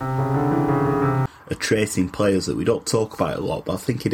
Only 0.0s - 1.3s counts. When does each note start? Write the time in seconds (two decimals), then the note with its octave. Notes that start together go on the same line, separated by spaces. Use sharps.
0.01 C3
0.18 C#3
0.34 D3
0.51 E3
0.68 C#3
0.86 C#3
1.02 C3